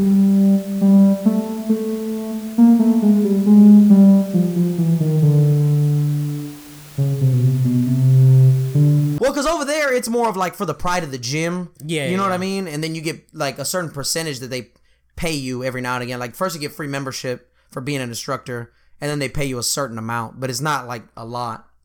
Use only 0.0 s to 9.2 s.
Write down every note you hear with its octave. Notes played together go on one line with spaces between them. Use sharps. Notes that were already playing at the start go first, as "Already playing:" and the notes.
Already playing: G3
G3
A3
A3
A#3
A3
G#3
G3
G#3
G3
F3
F3
E3
D#3
D3
C#3
C3
B2
C3
B2
C3
D3